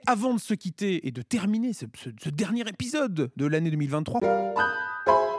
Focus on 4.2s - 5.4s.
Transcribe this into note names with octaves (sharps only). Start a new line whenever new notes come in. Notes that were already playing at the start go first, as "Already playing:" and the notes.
G3 A#4 F5
A5 B5 D#6 F#6 G6
G#4 C5 E5 G#5 B5 C6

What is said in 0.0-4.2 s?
Avant de se quitter et de terminer ce, ce- ce dernier épisode de l'année 2023,